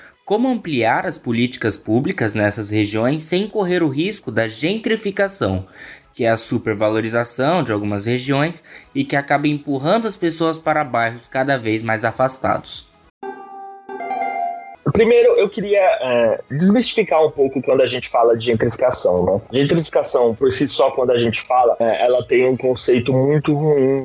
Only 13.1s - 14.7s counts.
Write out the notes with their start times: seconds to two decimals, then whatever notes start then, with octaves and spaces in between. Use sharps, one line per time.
13.23 G4
13.89 G4
14.00 F5
14.10 G5
14.21 F5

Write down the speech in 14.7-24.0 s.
Primeiro, eu queria é, desmistificar um pouco quando a gente fala de gentrificação. Né? Gentrificação, por si só, quando a gente fala, é, ela tem um conceito muito ruim